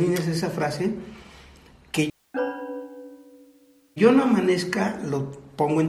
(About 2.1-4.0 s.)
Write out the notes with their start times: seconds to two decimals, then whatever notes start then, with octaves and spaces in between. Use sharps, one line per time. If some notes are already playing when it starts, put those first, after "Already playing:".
2.34 C#4 D4 B4 C#5 B5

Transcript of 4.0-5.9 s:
yo no amanezca lo pongo en